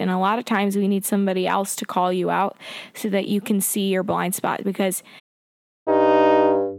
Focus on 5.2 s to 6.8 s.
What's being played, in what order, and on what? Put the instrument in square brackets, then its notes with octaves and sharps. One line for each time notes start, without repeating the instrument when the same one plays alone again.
[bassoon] G2 [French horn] D#4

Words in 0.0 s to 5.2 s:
And a lot of times we need somebody else to call you out so that you can see your blind spot because